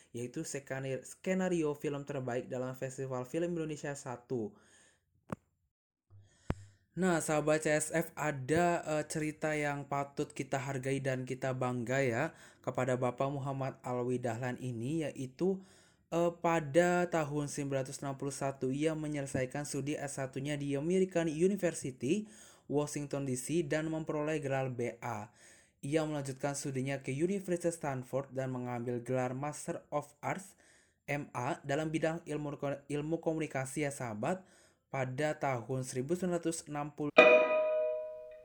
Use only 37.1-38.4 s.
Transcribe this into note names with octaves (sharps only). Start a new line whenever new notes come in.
B4 D#5